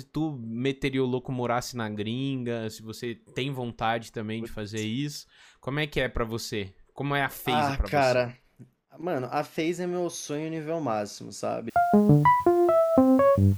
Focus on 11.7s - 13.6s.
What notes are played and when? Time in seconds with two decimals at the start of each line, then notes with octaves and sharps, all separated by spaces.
11.76 F5
11.94 G#3
12.09 D3
12.25 B5
12.46 F4
12.69 E5
12.98 C4
13.19 C#5
13.38 G2